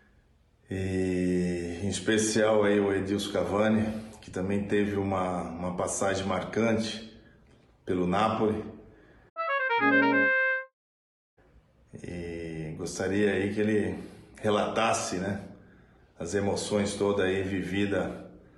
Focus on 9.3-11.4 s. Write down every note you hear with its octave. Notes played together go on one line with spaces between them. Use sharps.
E5
C#5
C5
A#4
A#2 G#3 C#4 G#4
C5
A#4
C5